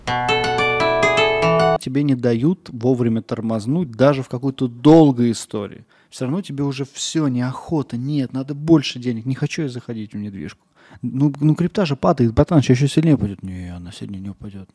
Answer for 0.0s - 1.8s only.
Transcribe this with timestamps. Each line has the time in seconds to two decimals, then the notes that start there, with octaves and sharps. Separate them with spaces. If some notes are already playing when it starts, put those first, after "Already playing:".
0.07 B2
0.29 A4
0.44 F#5
0.58 D5
0.80 E4
1.03 G#4
1.17 A4
1.42 E3
1.59 F#5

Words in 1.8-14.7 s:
тебе не дают вовремя тормознуть даже в какой-то долгой истории. Все равно тебе уже все, неохота, нет, надо больше денег, не хочу я заходить в недвижку. Ну, ну крипта же падает, братан, сейчас еще сильнее пойдет. Не, она сильнее не упадет,